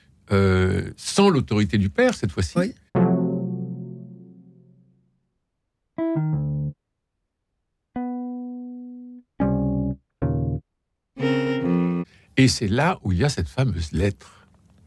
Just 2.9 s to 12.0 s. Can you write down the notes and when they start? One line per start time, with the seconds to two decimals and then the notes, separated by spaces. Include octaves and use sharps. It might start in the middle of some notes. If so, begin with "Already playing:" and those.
2.95 C3 F3 F#3 A3
5.98 E4
6.16 D#3
6.33 D2
7.96 B3
9.40 C#2 C3 G3 C#4
10.22 D#2 A#2 C#3
11.18 C#3 C4 A#4
11.61 F2